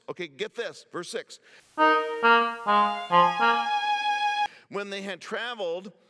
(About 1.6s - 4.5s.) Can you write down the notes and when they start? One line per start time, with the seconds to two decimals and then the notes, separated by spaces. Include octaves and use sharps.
1.79 D#4 A#4
2.23 A#3
2.67 G#3 F5
3.12 F3 G#5
3.41 A#3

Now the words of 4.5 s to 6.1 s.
When they had traveled,